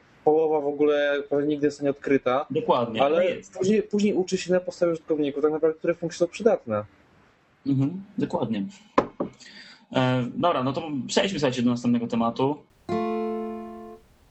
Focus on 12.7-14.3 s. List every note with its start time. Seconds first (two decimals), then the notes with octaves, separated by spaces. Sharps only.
12.89 A3 F4